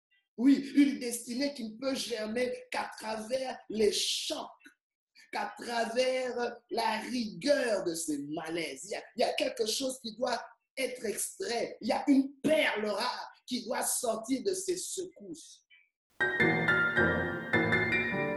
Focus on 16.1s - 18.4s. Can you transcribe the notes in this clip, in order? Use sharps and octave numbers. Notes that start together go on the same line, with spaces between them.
G6 A#6
E1 E2 E3 A#3 A6 C7
F6 A6
F1 F2 E3 A#3 G6 A#6
A#1 A2 E3 A#3 E4 A6 C7
A6 C7
A#6 D7
D3 G3 D4